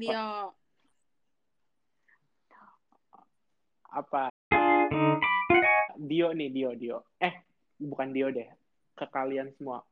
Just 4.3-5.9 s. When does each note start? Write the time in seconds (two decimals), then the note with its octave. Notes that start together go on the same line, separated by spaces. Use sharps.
4.52 D4 F4 G#4
4.91 D3 D#4
5.22 B5 D6
5.50 F4 F#5
5.62 D#5 F#5 G#5 C#6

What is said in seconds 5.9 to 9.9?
Dio nih, Dio, Dio. Eh, bukan Dio deh. Ke kalian semua.